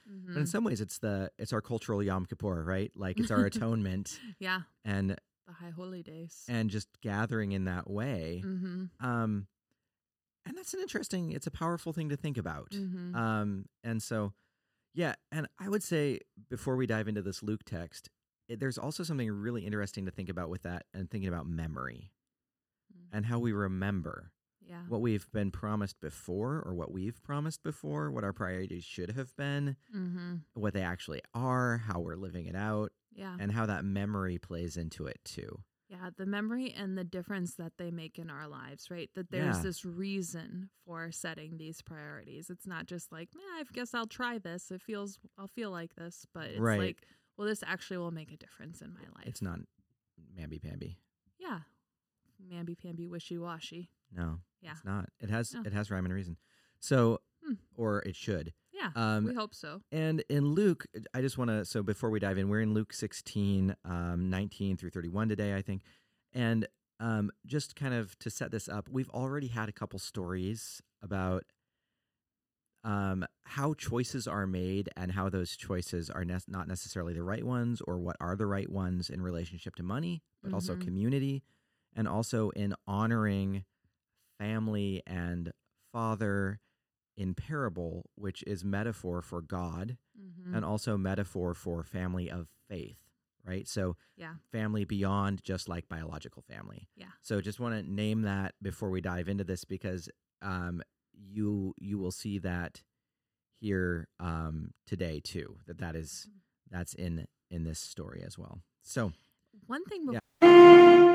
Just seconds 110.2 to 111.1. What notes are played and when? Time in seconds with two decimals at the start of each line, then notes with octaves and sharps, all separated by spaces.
110.43 F4